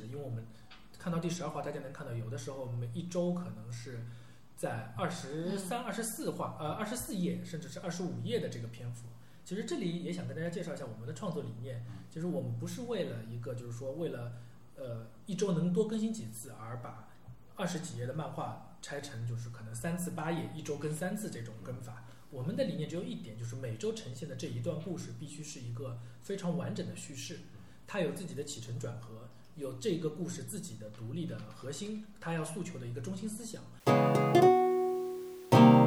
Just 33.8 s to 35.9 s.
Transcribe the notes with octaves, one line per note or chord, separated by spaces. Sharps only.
C#3 E3 G#3 B3 G#4
G#4
F4
F#4
C3 D#3 G3 A#3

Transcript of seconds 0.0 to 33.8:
因为我们看到第十二话，大家能看到有的时候每一周可能是在二十三、二十四话呃二十四页，甚至是二十五页的这个篇幅。其实这里也想跟大家介绍一下我们的创作理念，就是我们不是为了一个就是说为了呃一周能多更新几次而把二十几页的漫画拆成就是可能三次八页，一周更三次这种更法。我们的理念只有一点，就是每周呈现的这一段故事必须是一个非常完整的叙事，它有自己的起承转合，有这个故事自己的独立的核心，它要诉求的一个中心思想，